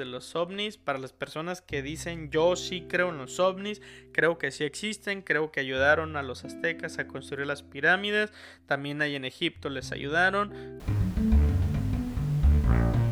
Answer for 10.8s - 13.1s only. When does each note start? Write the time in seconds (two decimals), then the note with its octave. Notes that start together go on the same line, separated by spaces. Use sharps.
10.88 G#2
11.01 F#3
11.17 A3
11.32 D2
11.49 F#2
11.62 D2
11.74 G#1
11.93 B3
12.17 D3
12.43 D2
12.64 A#1
12.94 A#2